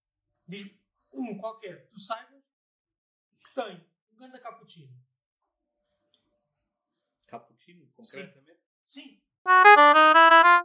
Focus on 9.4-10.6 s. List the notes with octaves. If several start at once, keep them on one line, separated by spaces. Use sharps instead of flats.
F#4
G#4
D4
D#4
E4
E4
F4